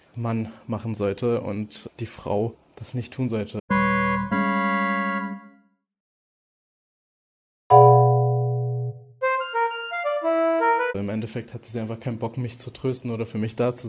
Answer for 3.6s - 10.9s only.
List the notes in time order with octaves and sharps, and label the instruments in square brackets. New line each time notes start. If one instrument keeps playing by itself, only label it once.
[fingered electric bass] D#1 G3 [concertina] B4 C#5 C6
[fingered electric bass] G3 G#3 C#4 [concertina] C#5 F5 B5
[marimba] B2 G#4 D5 F5 F#5 B5
[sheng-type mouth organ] C5
F6
A#4
F6
F5
D5
E4
A#4
B4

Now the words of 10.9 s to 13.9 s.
Im Endeffekt hatte sie einfach keinen Bock, mich zu trösten oder für mich da zu